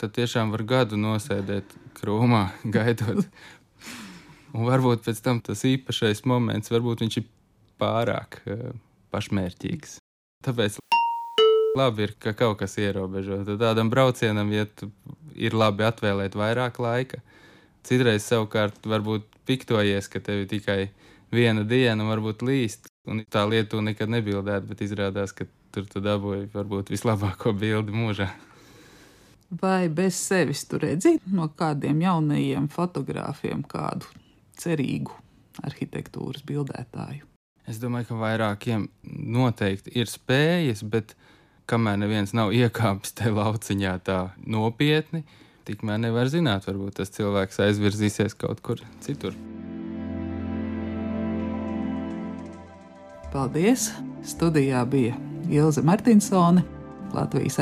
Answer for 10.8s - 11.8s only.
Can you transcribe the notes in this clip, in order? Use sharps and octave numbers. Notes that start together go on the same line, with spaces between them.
A#5
A4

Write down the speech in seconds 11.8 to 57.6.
labi ir, ka kaut kas ierobežo. Tad tādam braucienam, ja ir labi atvēlēt vairāk laika, citreiz savukārt varbūt piktojies, ka tev ir tikai viena diena, varbūt līst, un tā lietu nekad nebildēt, bet izrādās, ka tur tu dabūji varbūt vislabāko bildi mūžā. Vai bez sevis tu redzi no kādiem jaunajiem fotogrāfiem kādu cerīgu arhitektūras bildētāju? Es domāju, ka vairākiem noteikti ir spējas, bet kamēr neviens nav iekāpis tajā lauciņā tā nopietni, tikmēr nevar zināt, varbūt tas cilvēks aizvirzīsies kaut kur citur. Paldies! Studijā bija Ilze Martinsone, Latvijas